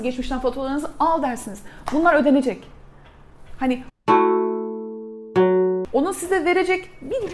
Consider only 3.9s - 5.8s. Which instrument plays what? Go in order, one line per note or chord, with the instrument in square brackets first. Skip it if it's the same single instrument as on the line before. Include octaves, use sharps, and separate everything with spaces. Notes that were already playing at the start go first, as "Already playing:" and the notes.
[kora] A3 E4 F#4
F#3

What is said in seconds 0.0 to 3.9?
geçmişten faturalarınızı al dersiniz. Bunlar ödenecek. Hani